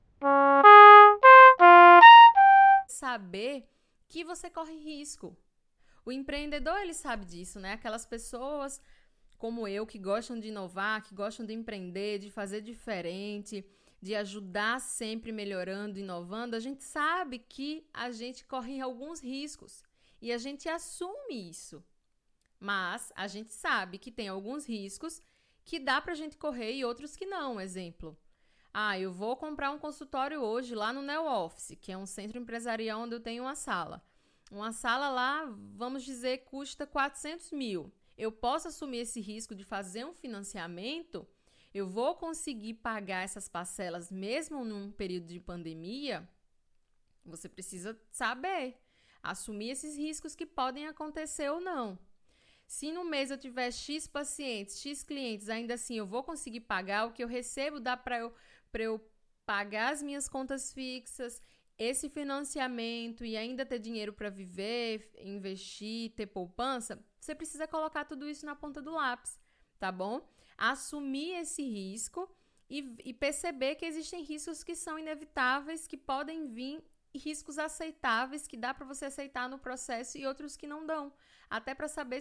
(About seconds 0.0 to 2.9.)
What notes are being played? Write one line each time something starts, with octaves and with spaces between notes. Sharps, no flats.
C#4
G#4
C5
F4
A#5
G5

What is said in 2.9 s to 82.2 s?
saber que você corre risco. O empreendedor, ele sabe disso, né? Aquelas pessoas como eu que gostam de inovar, que gostam de empreender, de fazer diferente, de ajudar sempre melhorando, inovando, a gente sabe que a gente corre alguns riscos e a gente assume isso. Mas a gente sabe que tem alguns riscos que dá pra gente correr e outros que não. Exemplo, ah, eu vou comprar um consultório hoje lá no Neo Office, que é um centro empresarial onde eu tenho uma sala. Uma sala lá, vamos dizer, custa 400 mil. Eu posso assumir esse risco de fazer um financiamento? Eu vou conseguir pagar essas parcelas mesmo num período de pandemia? Você precisa saber, assumir esses riscos que podem acontecer ou não. Se no mês eu tiver X pacientes, X clientes, ainda assim eu vou conseguir pagar o que eu recebo, dá para eu para eu pagar as minhas contas fixas, esse financiamento e ainda ter dinheiro para viver, investir, ter poupança, você precisa colocar tudo isso na ponta do lápis, tá bom? Assumir esse risco e, e perceber que existem riscos que são inevitáveis, que podem vir riscos aceitáveis que dá para você aceitar no processo e outros que não dão, até para saber